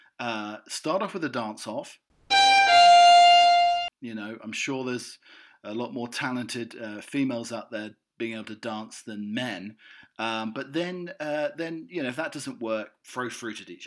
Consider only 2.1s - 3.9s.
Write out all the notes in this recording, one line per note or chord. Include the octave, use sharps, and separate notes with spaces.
G5
F5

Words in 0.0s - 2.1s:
Uh, start off with a dance off.